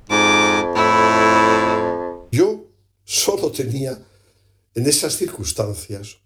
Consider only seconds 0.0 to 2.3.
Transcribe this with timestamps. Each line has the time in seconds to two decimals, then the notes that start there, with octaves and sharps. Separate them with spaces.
0.10 F2 G#2 D6
0.75 A2 E4